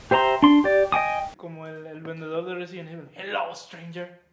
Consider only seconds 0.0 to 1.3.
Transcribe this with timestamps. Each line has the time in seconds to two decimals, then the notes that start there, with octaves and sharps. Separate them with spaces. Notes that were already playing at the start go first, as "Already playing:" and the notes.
0.11 G4 C5 E5 A#5 C6
0.43 D4 C6
0.64 G4 D5
0.92 D#5 G5 G#5 D#6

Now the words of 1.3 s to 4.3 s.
como el, el vendedor de Resident Evil. Hello, stranger.